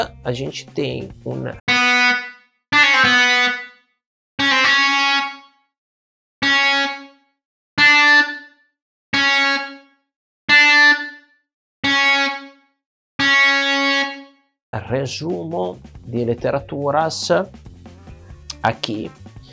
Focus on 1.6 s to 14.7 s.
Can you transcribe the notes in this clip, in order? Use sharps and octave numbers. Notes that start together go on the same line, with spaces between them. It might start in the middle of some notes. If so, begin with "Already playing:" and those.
B3
D4
C#4
C4
B3
C#4
C4
C#4
C#4
D4
C#4
D4
C#4
C#4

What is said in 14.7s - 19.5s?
resumo de literaturas aqui